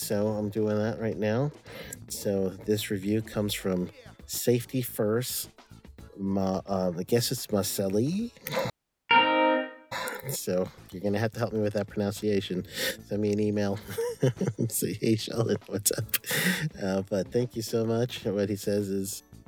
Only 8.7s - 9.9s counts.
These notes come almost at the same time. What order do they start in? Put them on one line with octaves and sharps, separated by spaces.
A#4 C4 D#4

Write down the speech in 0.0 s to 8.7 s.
So I'm doing that right now. So this review comes from Safety First. Ma, uh, I guess it's Marcelli.